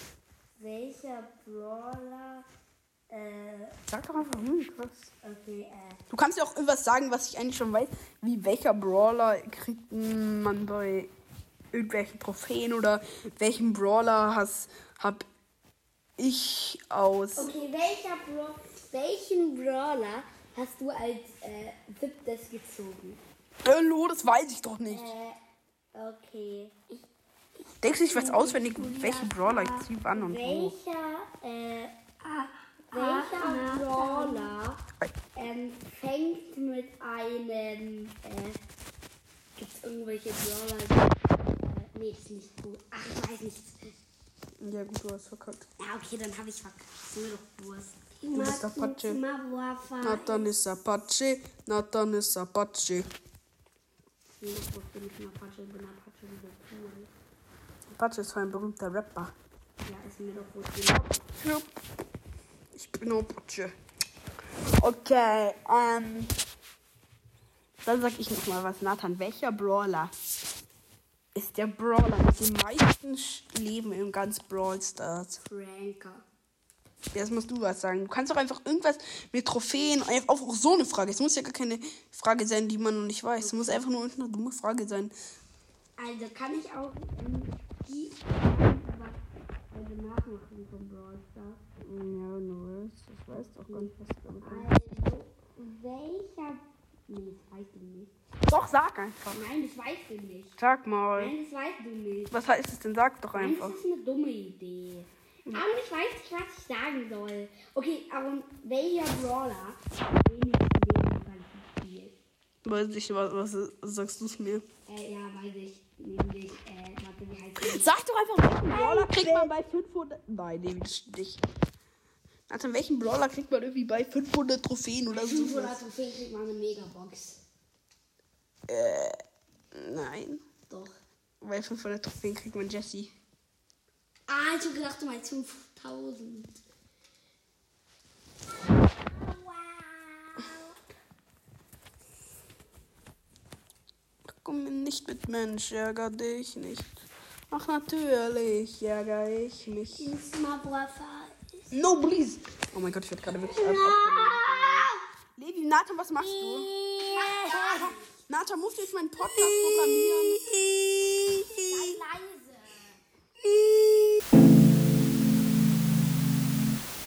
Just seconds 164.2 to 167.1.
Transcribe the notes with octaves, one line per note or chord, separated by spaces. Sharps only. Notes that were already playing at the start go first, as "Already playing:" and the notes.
C#3 E3 A3 C4